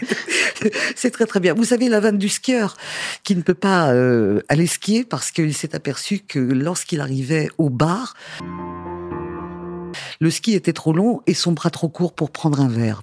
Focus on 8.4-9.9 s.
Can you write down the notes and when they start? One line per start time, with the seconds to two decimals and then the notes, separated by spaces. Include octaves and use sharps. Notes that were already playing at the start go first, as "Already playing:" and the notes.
Already playing: F2 D3 C6
8.59 F2
8.86 F3
9.11 D#2
9.37 F3
9.62 F3